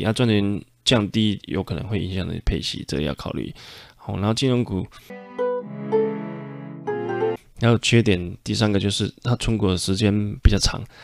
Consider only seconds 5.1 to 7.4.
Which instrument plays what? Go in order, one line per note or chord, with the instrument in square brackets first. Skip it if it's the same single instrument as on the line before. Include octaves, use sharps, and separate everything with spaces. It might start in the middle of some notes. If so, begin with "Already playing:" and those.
Already playing: [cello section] G3 B3
[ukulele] B4
[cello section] C#3 E3 G#3
[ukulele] A4
[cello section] A#2 G3 C4 F4 [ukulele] G#4
[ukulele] G4
A4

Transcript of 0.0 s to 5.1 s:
它赚钱降低，有可能会影响你的配息，这个要考虑。然后金融股